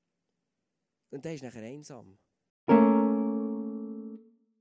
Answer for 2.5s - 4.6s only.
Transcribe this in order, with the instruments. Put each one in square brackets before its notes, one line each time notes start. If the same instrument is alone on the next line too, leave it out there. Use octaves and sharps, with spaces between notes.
[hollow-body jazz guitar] A3 A#3 C#4 A#4